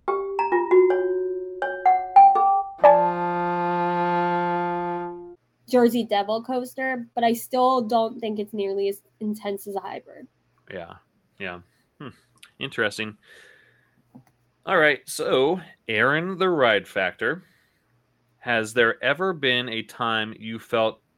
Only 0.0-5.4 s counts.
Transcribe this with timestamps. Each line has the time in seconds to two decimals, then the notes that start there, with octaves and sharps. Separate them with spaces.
0.08 G4
0.39 A#5
0.52 F4
0.71 F#4
0.90 C#5
1.62 C#5
1.86 F#5
2.16 G5
2.35 G#4
2.84 F3 D5 G#5 A5